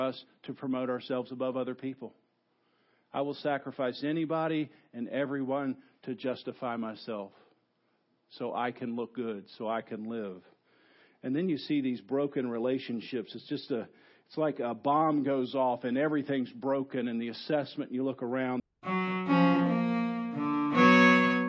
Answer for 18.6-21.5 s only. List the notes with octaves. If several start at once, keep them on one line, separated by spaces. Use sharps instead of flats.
F#3
F3 C#4
A#3
D3
F#3 B3 C#5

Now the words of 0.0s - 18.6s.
us to promote ourselves above other people. I will sacrifice anybody and everyone to justify myself so I can look good, so I can live. And then you see these broken relationships. It's just a, it's like a bomb goes off and everything's broken and the assessment you look around,